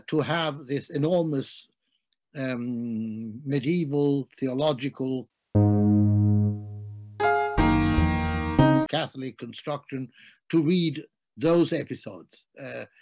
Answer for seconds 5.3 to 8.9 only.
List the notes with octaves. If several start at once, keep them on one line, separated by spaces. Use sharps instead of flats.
G#2
G#4 F5
F#1 D#3 A#3
E2 F3
C#3 C4 D#4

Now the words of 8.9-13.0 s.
Catholic construction to read those episodes. Uh,